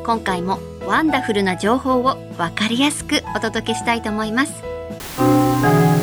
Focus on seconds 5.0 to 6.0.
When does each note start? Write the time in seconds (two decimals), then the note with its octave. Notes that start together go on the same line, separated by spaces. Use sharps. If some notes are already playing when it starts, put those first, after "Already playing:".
5.18 B2 C4 D4 F#4
5.63 D3 E3 G#4 F#5